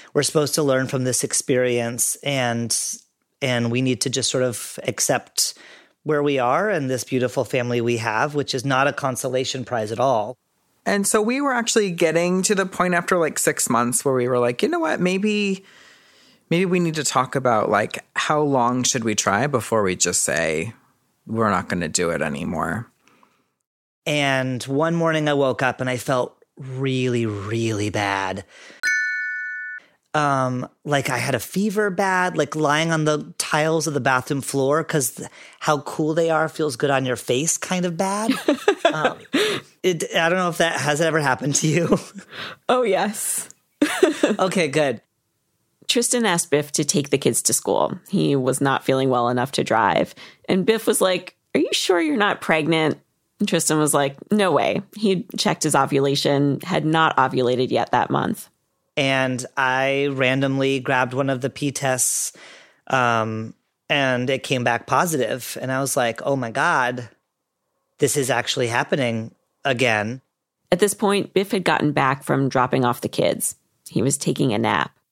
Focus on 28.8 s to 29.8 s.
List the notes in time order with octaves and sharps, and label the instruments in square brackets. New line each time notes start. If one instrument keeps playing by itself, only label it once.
[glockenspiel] F#6 A6 C#7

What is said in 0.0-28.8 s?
were supposed to learn from this experience and and we need to just sort of accept where we are and this beautiful family we have, which is not a consolation prize at all. And so we were actually getting to the point after like six months where we were like, you know what, maybe maybe we need to talk about like how long should we try before we just say we're not going to do it anymore. And one morning I woke up and I felt really, really bad